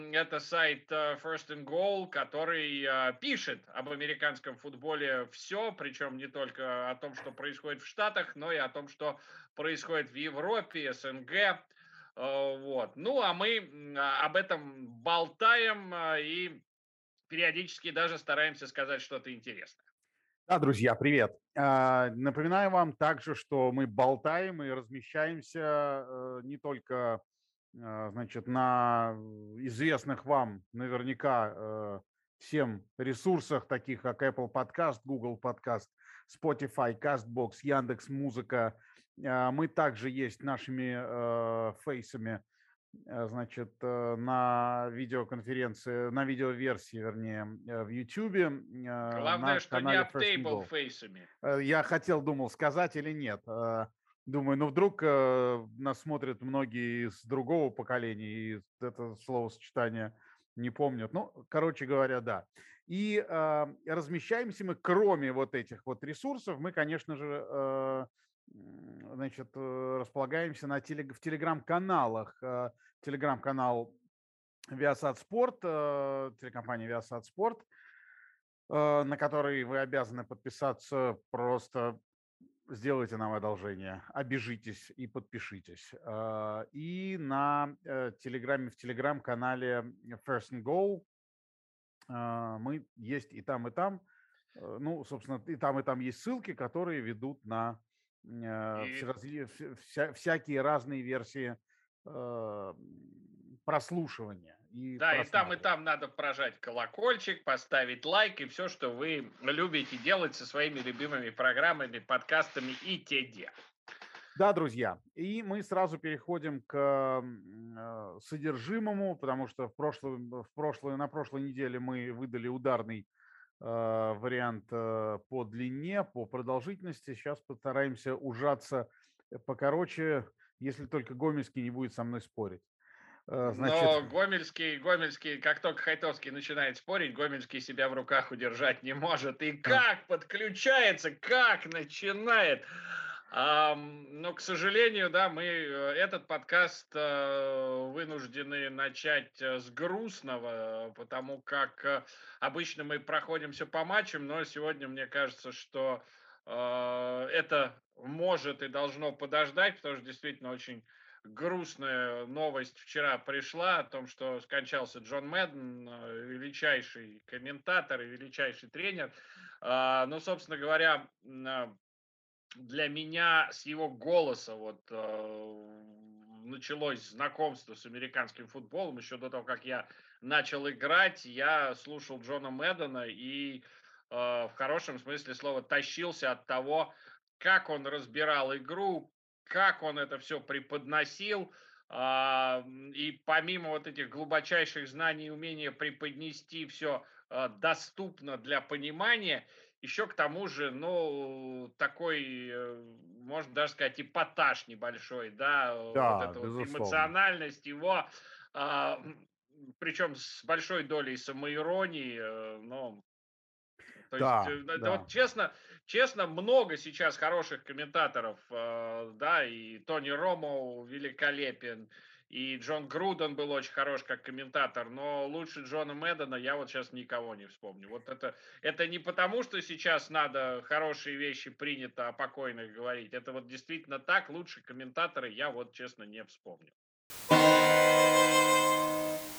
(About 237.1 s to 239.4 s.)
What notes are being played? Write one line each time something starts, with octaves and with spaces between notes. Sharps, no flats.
D#3 B3 B4 C5